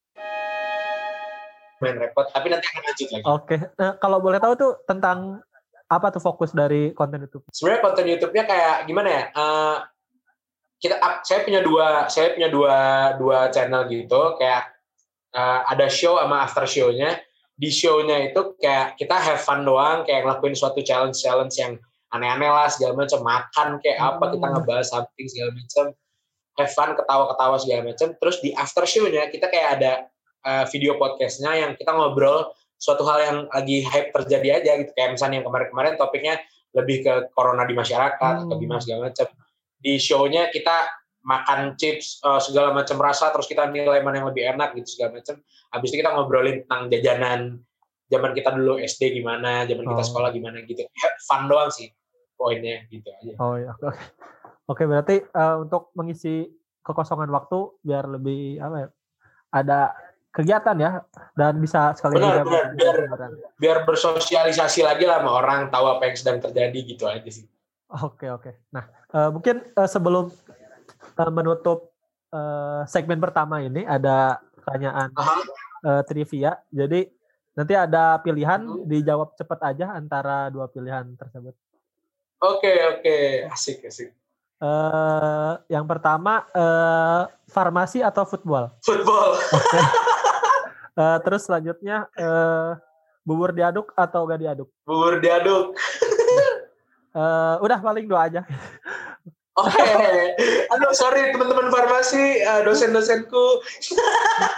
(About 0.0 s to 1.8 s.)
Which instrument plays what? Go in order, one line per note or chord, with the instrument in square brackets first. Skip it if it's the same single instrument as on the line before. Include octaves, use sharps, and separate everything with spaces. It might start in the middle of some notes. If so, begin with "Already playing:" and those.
[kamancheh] D#5 G#5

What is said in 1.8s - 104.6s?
lumayan repot. Tapi nanti akan lanjut lagi. Oke, okay. nah, kalau boleh tahu tuh tentang apa tuh fokus dari konten YouTube? Sebenarnya konten YouTube-nya kayak gimana ya? Uh, kita saya punya dua saya punya dua dua channel gitu kayak uh, ada show sama after show-nya di show-nya itu kayak kita have fun doang kayak ngelakuin suatu challenge challenge yang aneh-aneh lah segala macam makan kayak apa kita hmm. ngebahas something segala macam have fun ketawa-ketawa segala macam terus di after show-nya kita kayak ada uh, video podcastnya yang kita ngobrol suatu hal yang lagi hype terjadi aja gitu kayak misalnya yang kemarin-kemarin topiknya lebih ke corona di masyarakat hmm. atau gimana segala macam di show-nya kita makan chips uh, segala macam rasa terus kita nilai mana yang lebih enak gitu segala macam. Habis itu kita ngobrolin tentang jajanan zaman kita dulu SD gimana, zaman oh. kita sekolah gimana gitu. Fun doang sih poinnya gitu aja. Oh iya. Oke. Oke, berarti uh, untuk mengisi kekosongan waktu biar lebih apa ya? Ada kegiatan ya dan bisa sekali benar, benar, biar, biar bersosialisasi lagi lah sama orang tahu apa yang sedang terjadi gitu aja sih. Oke oke. Nah uh, mungkin uh, sebelum uh, menutup uh, segmen pertama ini ada pertanyaan uh, trivia. Jadi nanti ada pilihan dijawab cepat aja antara dua pilihan tersebut. Oke oke asik asik. Uh, yang pertama uh, farmasi atau football? Football. Okay. uh, terus selanjutnya uh, bubur diaduk atau gak diaduk? Bubur diaduk. Uh, udah paling dua aja. Oke, okay. aduh sorry teman-teman farmasi, uh, dosen-dosenku.